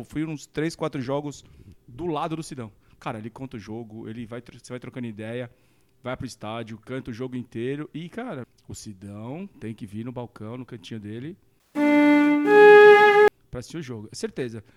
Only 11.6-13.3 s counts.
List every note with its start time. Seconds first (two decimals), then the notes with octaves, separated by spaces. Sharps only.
11.77 D4
12.48 G#4